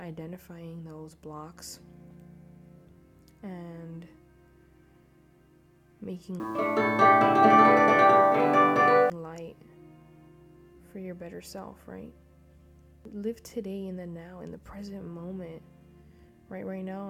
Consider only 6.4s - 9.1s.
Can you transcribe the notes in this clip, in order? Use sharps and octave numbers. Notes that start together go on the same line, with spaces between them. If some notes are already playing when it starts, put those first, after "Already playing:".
Already playing: A2
A3 D4
A2 A4
A3 D4 G4
D3 E4
G4
A3 D4
D5
A4
D3 B4
D5
A3 D4 D5
G4
G2 G4
D3 B3
B4
G2 D5
D3 B3 D5
B4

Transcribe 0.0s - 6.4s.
identifying those blocks and making